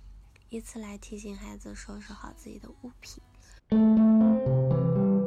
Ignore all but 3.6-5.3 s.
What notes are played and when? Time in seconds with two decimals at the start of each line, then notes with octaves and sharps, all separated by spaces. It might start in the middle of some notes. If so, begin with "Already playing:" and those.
3.72 A3
3.97 A3
4.21 C4
4.46 C3
4.71 E3
4.95 G3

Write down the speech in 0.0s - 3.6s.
以此来提醒孩子收拾好自己的物品。